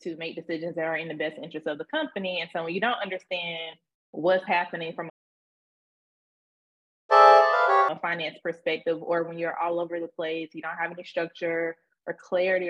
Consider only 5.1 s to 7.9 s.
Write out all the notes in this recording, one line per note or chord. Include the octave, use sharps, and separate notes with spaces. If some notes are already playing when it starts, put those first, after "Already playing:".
G#4 A4 C5 D5 E5 A5
B4 F5
G4 C#5